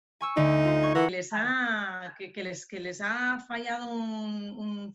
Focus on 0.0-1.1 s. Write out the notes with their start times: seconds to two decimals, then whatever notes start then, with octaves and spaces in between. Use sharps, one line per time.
0.21 G#5 C#6 E6
0.37 D2 D3 D#4
0.65 F4 C5
0.83 C#6 G#6
0.95 E3 A#4 F#5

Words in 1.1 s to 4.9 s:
les ha, que, les, que les ha fallado un,